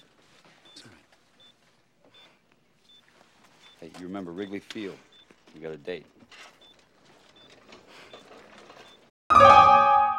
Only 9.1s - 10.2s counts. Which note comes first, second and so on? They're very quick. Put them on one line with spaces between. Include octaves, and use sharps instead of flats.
D#6 D6 C#5 G5 G#5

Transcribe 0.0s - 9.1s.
It's all right. Hey, you remember Wrigley Field? We got a date.